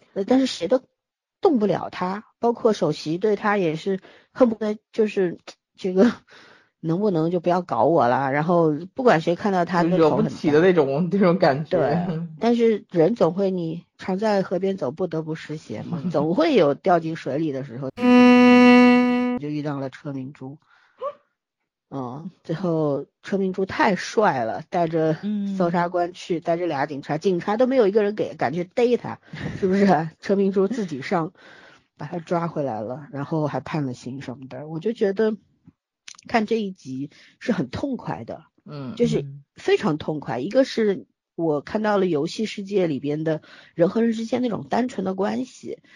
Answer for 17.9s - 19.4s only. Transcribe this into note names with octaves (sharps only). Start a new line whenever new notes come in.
B3